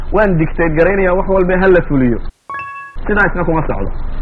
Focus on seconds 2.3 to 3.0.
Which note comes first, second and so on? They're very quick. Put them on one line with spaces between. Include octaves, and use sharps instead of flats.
C#6 G#6 E7